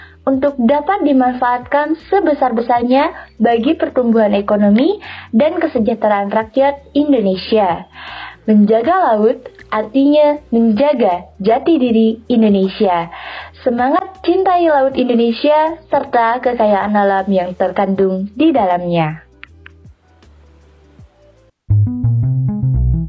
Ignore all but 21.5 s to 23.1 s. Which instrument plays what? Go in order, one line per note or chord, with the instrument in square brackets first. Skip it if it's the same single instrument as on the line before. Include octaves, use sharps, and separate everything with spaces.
[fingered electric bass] G#2
B3
A#2
C3
G#3
C3
B1
E3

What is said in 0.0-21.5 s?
untuk dapat dimanfaatkan sebesar-besarnya bagi pertumbuhan ekonomi dan kesejahteraan rakyat Indonesia. Menjaga laut artinya menjaga jati diri Indonesia. Semangat cintai laut Indonesia serta kekayaan alam yang terkandung di dalamnya.